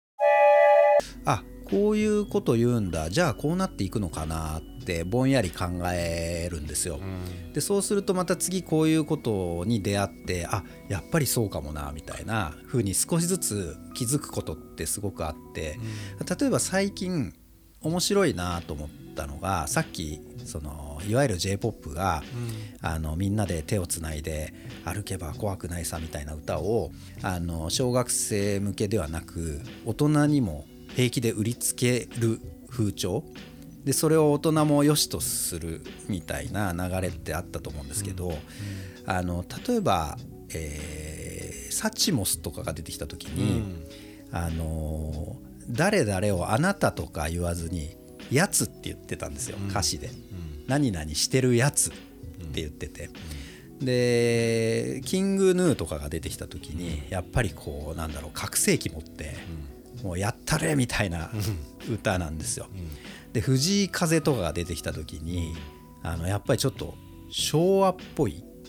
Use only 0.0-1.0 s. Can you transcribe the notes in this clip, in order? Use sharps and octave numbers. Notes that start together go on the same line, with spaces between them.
D5 E5 G#5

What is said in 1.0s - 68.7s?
あこういうこと言うんだ。じゃあこうなっていくのかなってぼんやり考えるんですよ。でそうするとまた次こういうことに出会ってあやっぱりそうかもなみたいな風に少しずつ気づくことってすごくあって、例えば最近 面白いなと思ったのがさっきそのいわゆる j p o p が、あのみんなで手をつないで歩けば怖くないさみたいな歌をあの小学生向けではなく大人にも平気で売りつける風潮。でそれを大人も良しとするみたいな流れってあったと思うんですけど、あの例えば、えーサチモスとかが出てきた時に、あの誰々をあなたとか言わずに「やつ」って言ってたんですよ歌詞で、何々してるやつって言ってて、でキングヌーとかが出てきた時にやっぱりこうなんだろう覚醒器持って、もうやったれみたいな歌なんですよ。で藤井風とかが出てきた時にあのやっぱりちょっと昭和っぽい